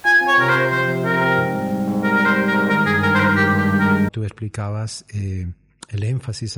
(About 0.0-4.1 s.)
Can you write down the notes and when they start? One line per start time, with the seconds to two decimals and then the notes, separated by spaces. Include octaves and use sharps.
0.05 F4 G#5
0.21 C4
0.27 C#5
0.38 C3 A#4
0.49 C5
0.54 C3
0.71 F3 C5
0.88 C3
1.04 C3 A#4
1.21 C4
1.37 G#2
1.54 G3
1.70 G#2
1.87 G#2
2.03 G3 A#4
2.15 G3 A#4
2.25 C5
2.36 G3
2.47 A#4
2.54 G#2
2.70 D#3 A#4
2.86 G2 G#4
3.03 G2 A#4
3.15 C5
3.19 D#3 A#4
3.36 G#3 G4
3.53 G2 G4
3.68 G2
3.80 A#4
3.85 G#3